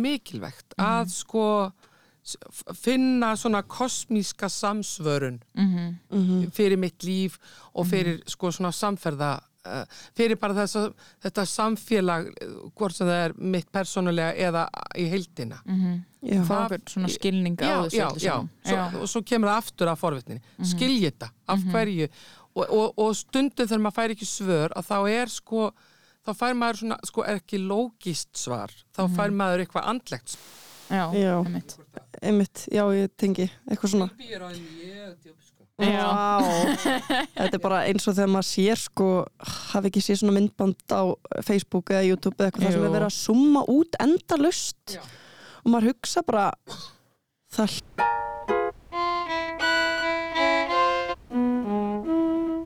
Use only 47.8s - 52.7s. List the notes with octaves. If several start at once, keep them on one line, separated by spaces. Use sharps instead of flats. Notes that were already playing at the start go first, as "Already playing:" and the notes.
A#4 D5 G#5 A#5
F4 G#4 B4
F4
E4
E4 F#6
E4
C#4 E4
F4 C5
B3
G#3
E4